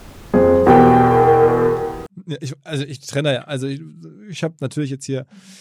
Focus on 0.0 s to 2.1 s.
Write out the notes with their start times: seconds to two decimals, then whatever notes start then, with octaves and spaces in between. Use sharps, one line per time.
0.34 F2 G#4
0.66 E2 B2 G4 A#4 G5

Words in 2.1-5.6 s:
Ja, ich, also ich trenne ja, also ich, ich habe natürlich jetzt hier